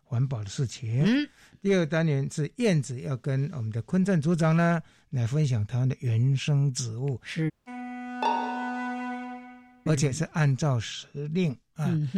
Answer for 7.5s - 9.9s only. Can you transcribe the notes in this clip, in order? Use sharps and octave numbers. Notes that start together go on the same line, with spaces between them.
B3
A5 A#5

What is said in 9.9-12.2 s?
而且是按照时令啊，